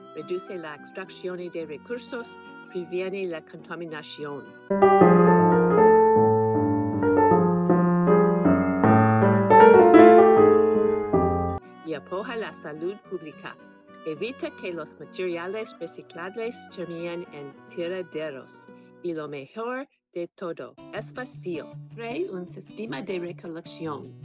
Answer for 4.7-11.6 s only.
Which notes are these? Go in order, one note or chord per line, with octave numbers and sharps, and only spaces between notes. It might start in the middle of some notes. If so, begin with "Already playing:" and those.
Already playing: G3
G4
F3 G#4
G#4
A4
G#2
A#4
G#4
A3 A4
A2
G2
G2
A#4
A4
F3 G#4
F3
G3 G#4
F#2
A2
G3
A4
A3 A#4
F#4
F4
E4
A3 F4
G4
G#2 G#4
G#3
F2 G4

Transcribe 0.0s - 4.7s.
reduce la extracción de recursos, previene la contaminación